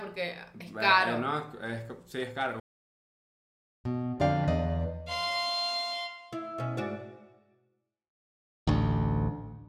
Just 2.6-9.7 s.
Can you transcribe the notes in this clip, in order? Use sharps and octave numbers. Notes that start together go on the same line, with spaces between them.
B2
F2 D3 D5 F5 G5
E2 B4 D5 D#5
F5 C6
E4
B2 C#4
G#2 F#4 D5
A1 D2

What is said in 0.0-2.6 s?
Porque es Eh, caro. no, es- sí, es caro.